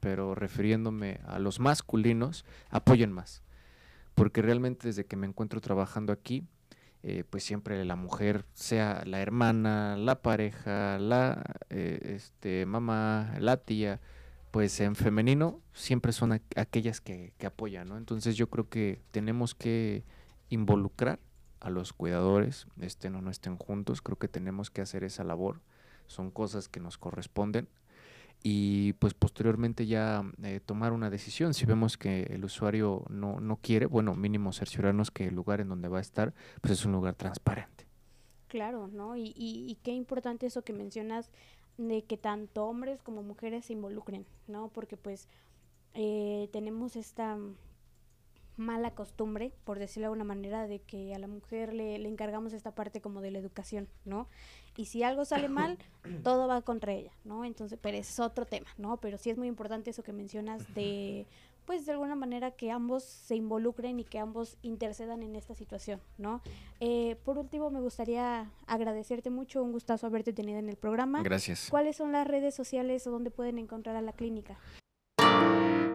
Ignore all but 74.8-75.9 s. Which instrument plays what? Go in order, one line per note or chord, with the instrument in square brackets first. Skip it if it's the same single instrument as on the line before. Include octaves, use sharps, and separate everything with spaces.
[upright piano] A#1 G2 [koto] A#3 D5 [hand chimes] A4
[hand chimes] E4